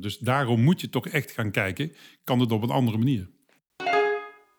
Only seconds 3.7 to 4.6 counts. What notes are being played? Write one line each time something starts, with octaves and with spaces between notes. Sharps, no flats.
F#4
F5
G#4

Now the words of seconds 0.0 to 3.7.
Dus daarom moet je toch echt gaan kijken, kan het op een andere manier?